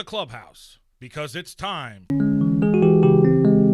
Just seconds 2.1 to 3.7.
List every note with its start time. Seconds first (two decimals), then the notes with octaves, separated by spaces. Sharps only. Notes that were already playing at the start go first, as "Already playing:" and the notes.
Already playing: D3 C#4
2.20 G#3
2.41 E3
2.62 G#3 G#4
2.74 F#4
2.83 E3 G4
3.03 C#3 G4
3.25 C4
3.45 G#3